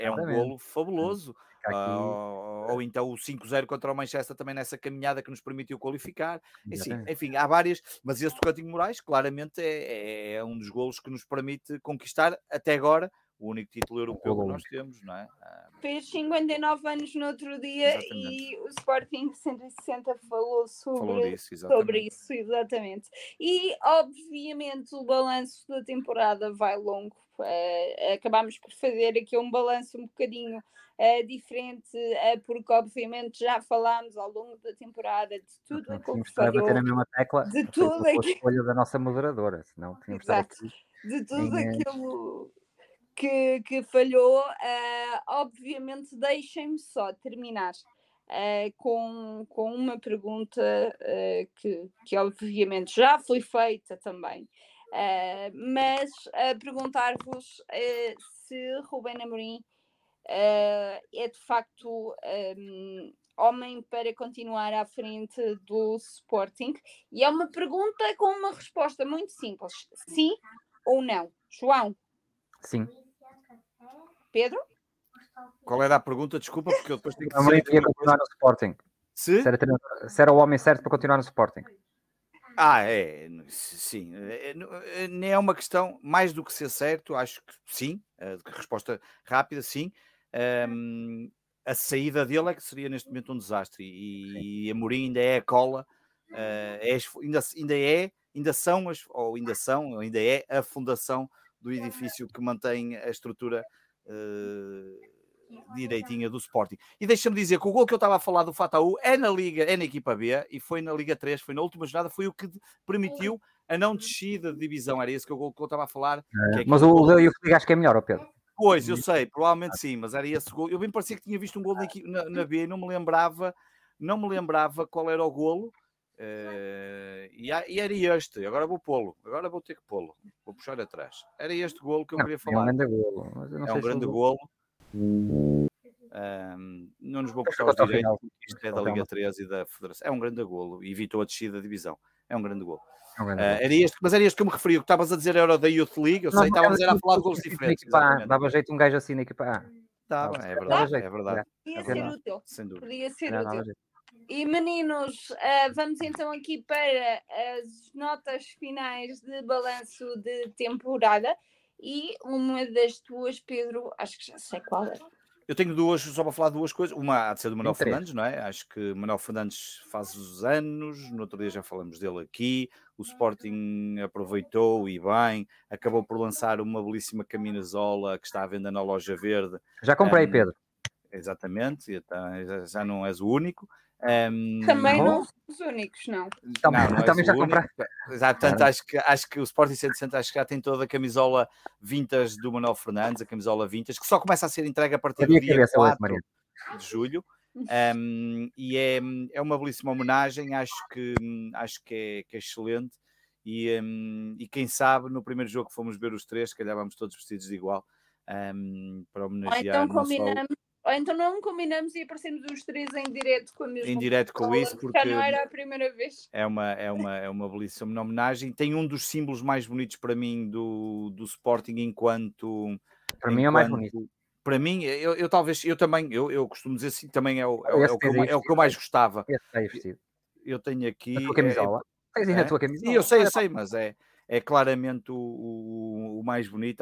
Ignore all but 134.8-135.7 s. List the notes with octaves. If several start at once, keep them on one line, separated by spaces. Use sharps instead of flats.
G#2
D2